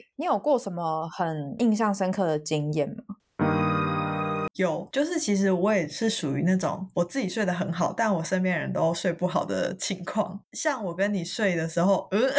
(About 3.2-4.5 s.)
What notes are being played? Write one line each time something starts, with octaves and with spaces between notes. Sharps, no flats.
G2 D#3 A#3 D#6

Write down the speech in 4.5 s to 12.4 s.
有，就是其实我也是属于那种我自己睡得很好，但我身边人都睡不好的情况。像我跟你睡的时候，呃，